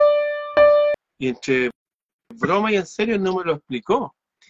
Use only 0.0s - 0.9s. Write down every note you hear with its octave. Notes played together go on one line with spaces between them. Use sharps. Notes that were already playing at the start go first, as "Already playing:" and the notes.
Already playing: D5
D5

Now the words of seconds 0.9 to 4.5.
Y entre broma y en serio no me lo explicó.